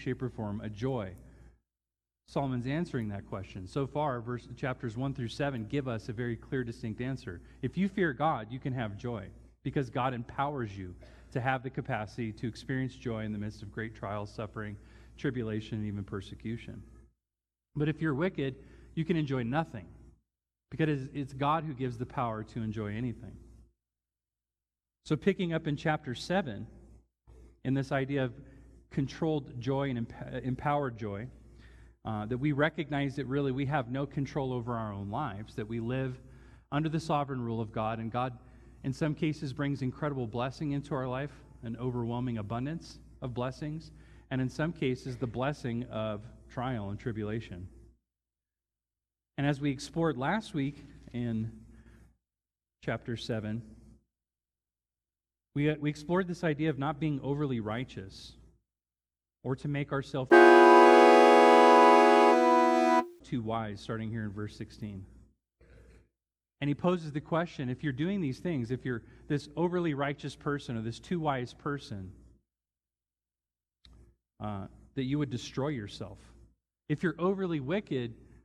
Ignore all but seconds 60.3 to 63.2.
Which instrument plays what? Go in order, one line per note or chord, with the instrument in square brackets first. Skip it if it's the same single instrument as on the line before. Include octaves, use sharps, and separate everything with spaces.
[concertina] B3 E4 B4 [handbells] F4 G6 [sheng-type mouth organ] G#4 C#5